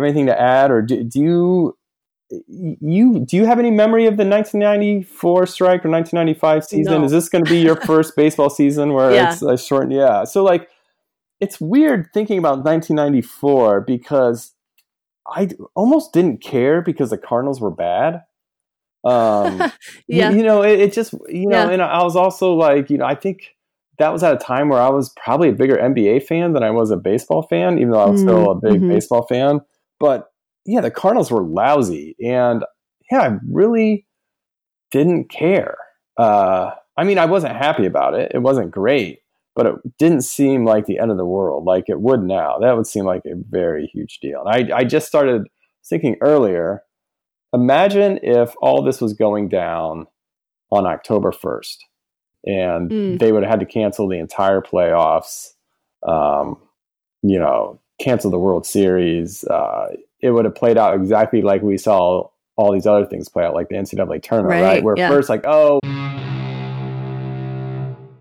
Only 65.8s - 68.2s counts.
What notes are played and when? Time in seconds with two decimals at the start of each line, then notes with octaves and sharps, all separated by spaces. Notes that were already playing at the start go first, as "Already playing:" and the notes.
65.83 C#3
66.17 C2